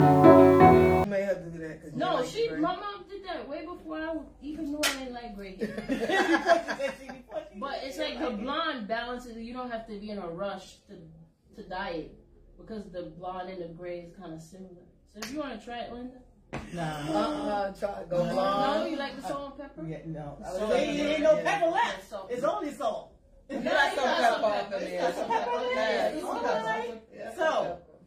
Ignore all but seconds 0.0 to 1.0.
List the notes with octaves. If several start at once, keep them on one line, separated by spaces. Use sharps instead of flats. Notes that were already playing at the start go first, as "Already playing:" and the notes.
Already playing: F#2 D3 F#3
F#2 F#3 E4
E2 E3 F#4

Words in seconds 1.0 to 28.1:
may have to do that. No, like she. gray. My mom did that way before I even knew I didn't like gray hair. But it's like the blonde balances. You don't have to be in a rush to to dye it because the blonde and the gray is kind of similar. So if you want to try it, Linda. Nah. Uh-uh, try to go No. blonde. No, you like the salt and pepper. Yeah, no. Salt. There ain't no pepper left. Salt. It's only salt. You No, got you some pepper some up pepper. You there. got some pepper. Yeah, Yeah, you you got got some some pepper. So- some